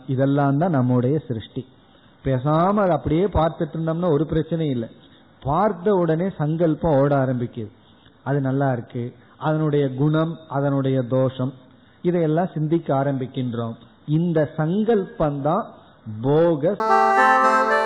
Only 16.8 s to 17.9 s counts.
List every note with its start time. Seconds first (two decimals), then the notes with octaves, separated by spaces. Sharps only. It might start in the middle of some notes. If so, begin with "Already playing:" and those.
Already playing: A3
16.89 G4
17.16 C4 A4
17.43 A3 C5
17.70 D5